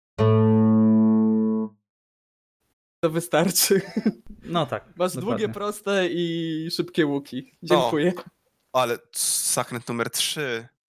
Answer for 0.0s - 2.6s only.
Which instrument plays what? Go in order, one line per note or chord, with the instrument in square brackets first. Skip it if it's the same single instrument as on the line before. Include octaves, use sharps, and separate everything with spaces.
[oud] A2 A3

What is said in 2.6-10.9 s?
To wystarczy. No tak. Masz dokładnie. długie, proste i szybkie łuki. Dziękuję. Ale zakręt numer 3.